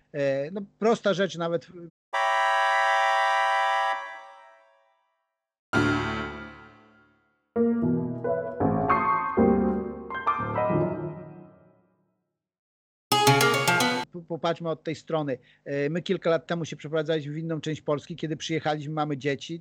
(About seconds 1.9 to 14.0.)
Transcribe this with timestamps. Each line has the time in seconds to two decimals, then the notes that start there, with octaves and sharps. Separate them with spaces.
2.14 C#5 E5 G5 A#5 B5 D6
5.73 D2 A2 F6
7.56 A#3
7.82 B2 E3
8.24 B4 C#5 E5
8.60 A1 C#3 C4
8.88 A5 C6 C#6 D#6 G6 C7
9.37 D2 G3 A#3 C4
10.10 C6 G6
10.26 A5 C6 D6 D#6 F6
10.39 D1
10.54 D#5 F#5 B5 E6
10.69 F2 A#2 D#3 F#3 C#4
10.81 F#2
13.12 G#4
13.27 C#3
13.41 A#3
13.54 C#5
13.67 F3
13.80 B3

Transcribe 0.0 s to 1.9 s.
e, no, prosta rzecz, nawet